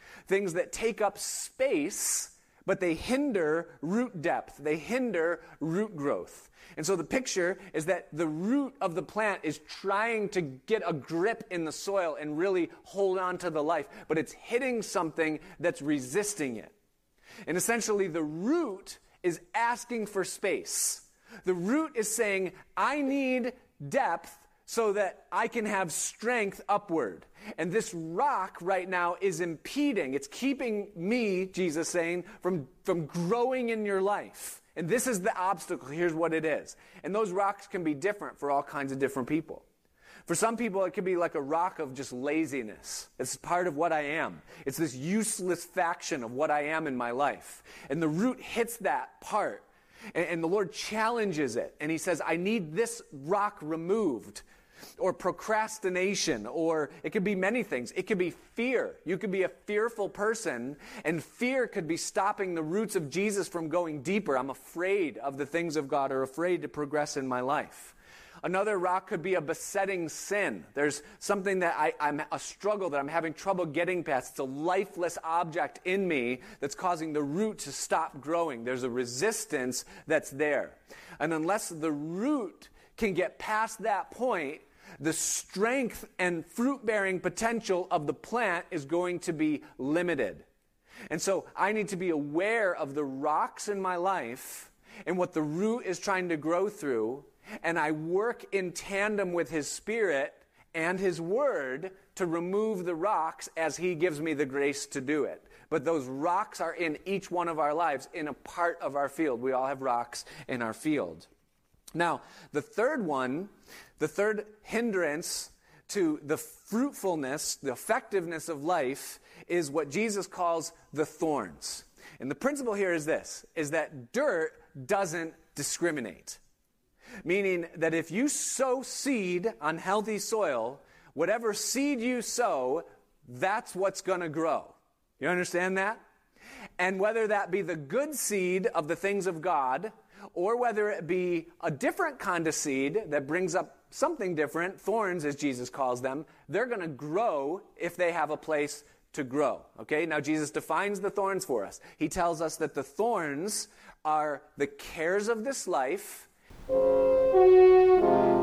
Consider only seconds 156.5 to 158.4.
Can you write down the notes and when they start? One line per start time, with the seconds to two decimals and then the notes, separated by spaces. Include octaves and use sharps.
156.69 C#3 F#3 C5
157.33 F#4
157.98 C3 F3 G#3 F4